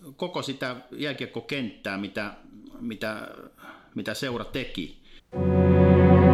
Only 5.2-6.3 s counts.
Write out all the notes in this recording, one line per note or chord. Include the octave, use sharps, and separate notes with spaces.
F2 C#3 F#3 B3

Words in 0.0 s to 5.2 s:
koko sitä jääkiekkokenttää, mitä, mitä, mitä seura teki.